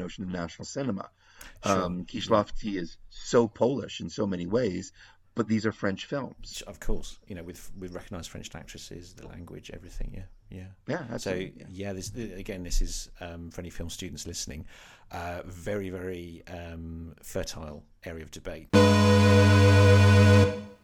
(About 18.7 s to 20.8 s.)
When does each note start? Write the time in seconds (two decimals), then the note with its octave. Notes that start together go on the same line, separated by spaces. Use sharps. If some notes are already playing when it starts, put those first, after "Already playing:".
18.73 G2 G#3 B4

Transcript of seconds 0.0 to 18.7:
notion of national cinema. Um, Kieślowski is so Polish in so many ways, but these are French films. of course, you know, with with recognised French actresses, the language, everything. Yeah, yeah. Yeah, So yeah, this again, this is um, for any film students listening, uh, very very um, fertile area of debate,